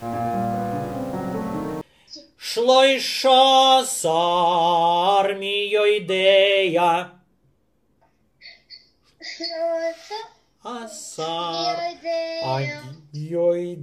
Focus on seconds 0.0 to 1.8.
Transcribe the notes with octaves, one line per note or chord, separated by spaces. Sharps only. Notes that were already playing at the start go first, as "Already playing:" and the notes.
Already playing: A#2
A#2
G3
B3
C#3
C4
F#3
A3
D#3